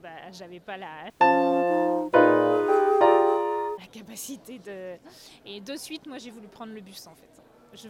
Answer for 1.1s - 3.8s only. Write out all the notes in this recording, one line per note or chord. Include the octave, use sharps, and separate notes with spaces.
F3 C#4 A5
D#4
A#2 D#4 F4 G#4 B4
G4
F4 D5 A#5